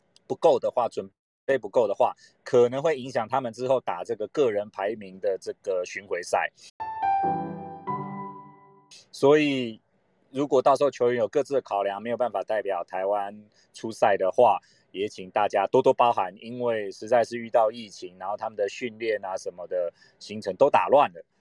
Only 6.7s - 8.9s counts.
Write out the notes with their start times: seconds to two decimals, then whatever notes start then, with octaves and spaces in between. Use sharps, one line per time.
6.80 A5
7.02 G5
7.23 F#2 E3 G3
7.87 D3 G3 B5